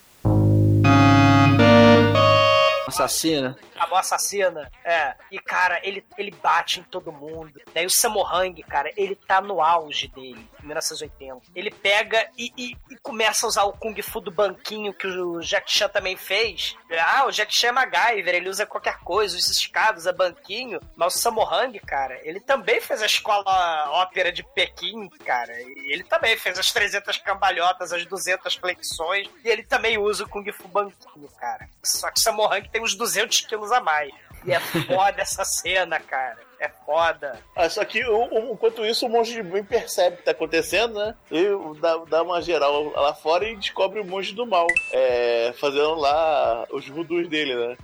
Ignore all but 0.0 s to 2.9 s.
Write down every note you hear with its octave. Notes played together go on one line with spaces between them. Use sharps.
G#1
C#3 D#6
A#3 D4
C#5 D#5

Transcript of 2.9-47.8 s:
assassina. A mão assassina. É. E, cara, ele, ele bate em todo mundo. Daí o Samohang, cara, ele tá no auge dele, em 1980. Ele pega e, e- e começa a usar o Kung Fu do banquinho que o Jack Chan também fez. Ah, o Jack Chan é MacGyver, ele usa qualquer coisa, usa escadas, é banquinho. Mas o Samohang, cara, ele também fez a escola ópera de Pequim, cara. Ele também fez as 300 cambalhotas, as 200 flexões. E ele também usa o Kung Fu banquinho, cara. Só que Samohang tem uns 200 quilos a mais. E é foda essa cena, cara. É foda. Ah, só que o- enquanto isso o monge de bem percebe o que tá acontecendo, né? E dá, dá uma geral lá fora e descobre o monge do mal. É, fazendo lá os voodoos dele, né?